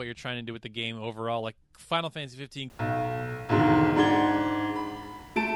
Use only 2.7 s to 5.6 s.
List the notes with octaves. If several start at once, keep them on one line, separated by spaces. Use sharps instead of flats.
B1
B1 E2 G#2 D3 D#3
G#2 D4 F#5 G#6 G7
B5
A3 A5 D7